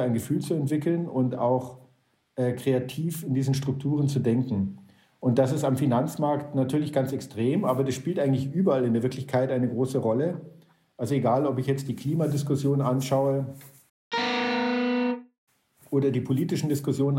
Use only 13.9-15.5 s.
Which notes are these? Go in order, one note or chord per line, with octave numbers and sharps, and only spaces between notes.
B3 A#4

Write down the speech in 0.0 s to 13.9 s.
ein Gefühl zu entwickeln und auch äh, kreativ in diesen Strukturen zu denken. Und das ist am Finanzmarkt natürlich ganz extrem, aber das spielt eigentlich überall in der Wirklichkeit eine große Rolle. Also egal, ob ich jetzt die Klimadiskussion anschaue,